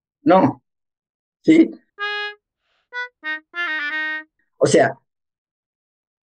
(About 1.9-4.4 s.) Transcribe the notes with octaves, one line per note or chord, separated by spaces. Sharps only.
G#4
B4
D#4
F4
D#4
D4
D#4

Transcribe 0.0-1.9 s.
no. ¿Sí?